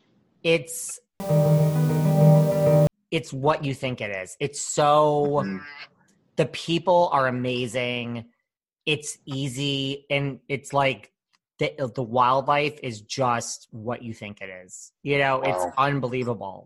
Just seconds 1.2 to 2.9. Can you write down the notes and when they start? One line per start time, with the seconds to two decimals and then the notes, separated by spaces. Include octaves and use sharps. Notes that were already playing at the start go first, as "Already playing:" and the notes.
Already playing: G3
1.29 D#3
1.45 D#3
1.59 D#3
1.75 B3
1.89 D#3
2.05 G3
2.20 D#3
2.35 G3
2.51 G3
2.66 D#3